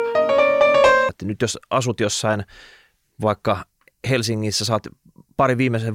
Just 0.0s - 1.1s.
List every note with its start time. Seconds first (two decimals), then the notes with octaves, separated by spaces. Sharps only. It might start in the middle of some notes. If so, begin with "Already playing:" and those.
Already playing: A#4
0.15 D#5
0.29 C#5
0.38 D5
0.61 D5
0.74 C#5
0.84 C5